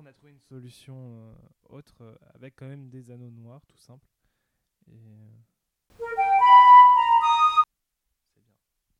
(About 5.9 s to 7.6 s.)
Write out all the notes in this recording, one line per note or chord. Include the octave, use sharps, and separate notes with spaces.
A#4
G5
B5
A#5
D#6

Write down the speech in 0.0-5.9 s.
on a trouvé une solution euh, autre avec quand même des anneaux noirs, tout simple. Et euh,